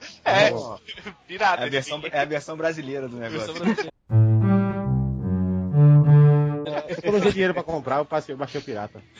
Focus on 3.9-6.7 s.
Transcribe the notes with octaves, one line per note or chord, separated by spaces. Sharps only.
A2
G3
C2
F#2
D3
D3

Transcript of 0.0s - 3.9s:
É. Pirata. É a versão, é a versão brasileira do negócio.